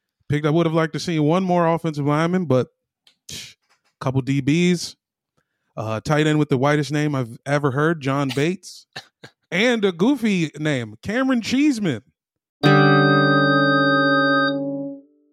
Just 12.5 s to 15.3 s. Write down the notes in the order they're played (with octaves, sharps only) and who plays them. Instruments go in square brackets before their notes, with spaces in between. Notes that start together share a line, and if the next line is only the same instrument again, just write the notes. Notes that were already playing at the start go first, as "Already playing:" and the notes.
[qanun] D3 G3 [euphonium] C#4 [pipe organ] D#6 G6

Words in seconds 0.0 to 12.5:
Picked. I would have liked to see one more offensive lineman, but a couple DBs, uh, tight end with the whitest name I've ever heard, John Bates, and a goofy name, Cameron Cheeseman.